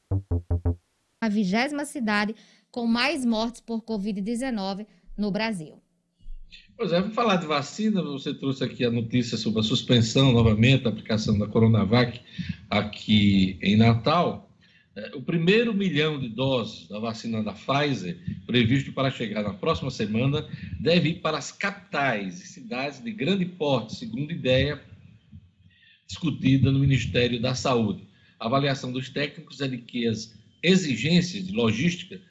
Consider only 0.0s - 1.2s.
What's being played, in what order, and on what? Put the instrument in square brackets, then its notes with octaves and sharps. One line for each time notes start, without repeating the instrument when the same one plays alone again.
[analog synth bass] G2
F2
F2
F2